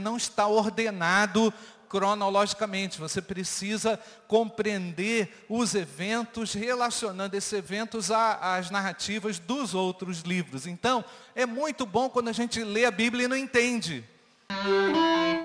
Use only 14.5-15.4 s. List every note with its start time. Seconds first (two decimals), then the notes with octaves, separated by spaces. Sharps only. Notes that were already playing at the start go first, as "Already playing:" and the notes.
Already playing: G3
14.66 G4
14.88 D4
14.95 G3 E4
15.14 F3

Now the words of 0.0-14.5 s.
não está ordenado cronologicamente. Você precisa compreender os eventos, relacionando esses eventos às narrativas dos outros livros. Então, é muito bom quando a gente lê a Bíblia e não entende.